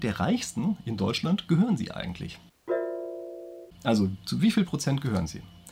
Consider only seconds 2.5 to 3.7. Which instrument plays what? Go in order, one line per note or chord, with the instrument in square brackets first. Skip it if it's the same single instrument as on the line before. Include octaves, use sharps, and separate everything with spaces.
[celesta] F4 F#4 A#4 C5 D5 E5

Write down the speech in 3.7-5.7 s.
Also zu wie viel Prozent gehören Sie?